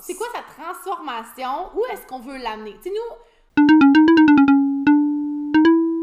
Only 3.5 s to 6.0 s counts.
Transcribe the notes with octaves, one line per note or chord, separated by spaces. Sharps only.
D4
D#4
C#4
D#4
E4
D#4
D4
C#4
C#4
D4
D#4
E4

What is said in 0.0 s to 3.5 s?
c'est quoi sa transformation? Où est-ce qu'on veut l'amener? Tu sais, nous,